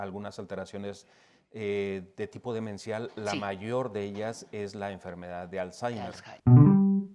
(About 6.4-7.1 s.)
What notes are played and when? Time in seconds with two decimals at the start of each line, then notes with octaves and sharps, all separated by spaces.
6.47 B2
6.57 D3
6.66 G3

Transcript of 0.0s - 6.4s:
algunas alteraciones eh, de tipo demencial, la mayor de ellas es la enfermedad de Alzheimer.